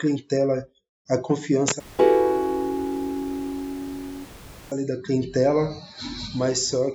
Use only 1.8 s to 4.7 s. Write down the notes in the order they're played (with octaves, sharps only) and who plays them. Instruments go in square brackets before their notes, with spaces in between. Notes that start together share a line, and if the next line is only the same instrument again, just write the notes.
[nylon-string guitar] C#4 E4 F#4 G4 A4 B4